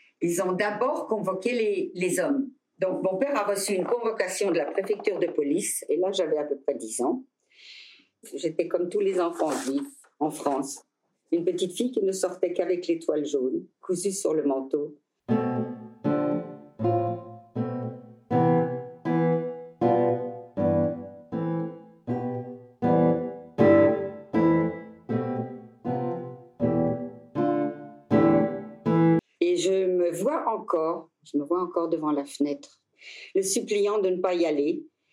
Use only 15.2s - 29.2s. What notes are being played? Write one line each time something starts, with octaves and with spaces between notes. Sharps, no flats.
B2 A3 C4
D3 F3 A3 D4 G4
A2 F3 C4 F4
B2 A3 C4
C3 E3 B3
E3 B3 E4
B2 G3 B3 F4
G2 E3 B3
E3 A3 C4
B2 B3 E4 G4
F2 E3 G3 B3
G2 D3 A3 E4 G4
F2 E3 A3 E4
B2 A3 C4 G4
C3 F3 B3 F4
E2 B2 A3 E4 G4
D3 A3 D4 F4
E2 D3 A3 E4 G4
E3 A3 E4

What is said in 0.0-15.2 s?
ils ont d'abord convoqué les, les hommes. Donc mon père a reçu une convocation de la préfecture de police, et là j'avais à peu près 10 ans. J'étais comme tous les enfants juifs en France. Une petite fille qui ne sortait qu'avec l'étoile jaune, cousue sur le manteau.